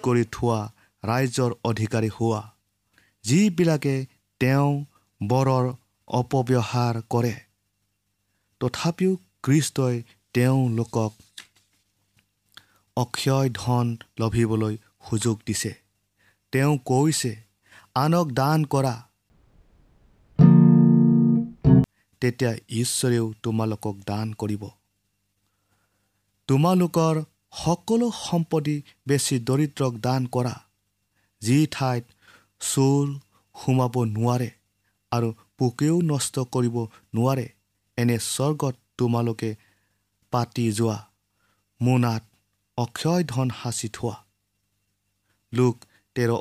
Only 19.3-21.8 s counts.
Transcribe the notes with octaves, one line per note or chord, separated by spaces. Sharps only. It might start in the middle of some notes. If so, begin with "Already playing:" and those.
D3 F3 A#3
D2 C3 F#3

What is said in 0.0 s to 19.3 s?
কৰি থোৱা ৰাইজৰ অধিকাৰী হোৱা যিবিলাকে তেওঁ বৰৰ অপব্যৱহাৰ কৰে। তথাপিও কৃষ্টই তেওঁলোকক অক্ষয় ধন লভিবলৈ সুযোগ দিছে। তেওঁ কৈছে আনক দান কৰা